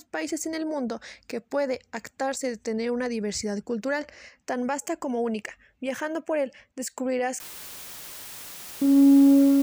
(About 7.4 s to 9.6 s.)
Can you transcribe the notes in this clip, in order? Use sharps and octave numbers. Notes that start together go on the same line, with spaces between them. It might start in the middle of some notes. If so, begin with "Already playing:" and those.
C#4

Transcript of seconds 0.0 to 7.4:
países en el mundo que puede actarse de tener una diversidad cultural tan vasta como única. Viajando por él, descubrirás